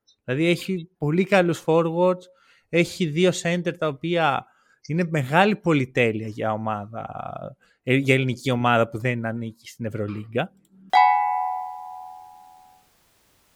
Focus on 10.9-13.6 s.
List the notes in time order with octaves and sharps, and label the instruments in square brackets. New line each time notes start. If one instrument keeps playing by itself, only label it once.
[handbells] F#5 G#5 B5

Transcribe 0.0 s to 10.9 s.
Δηλαδή έχει πολύ καλούς forwards, έχει δύο center τα οποία είναι μεγάλη πολυτέλεια για ομάδα, ε, για ελληνική ομάδα που δεν ανήκει στην Ευρωλίγκα.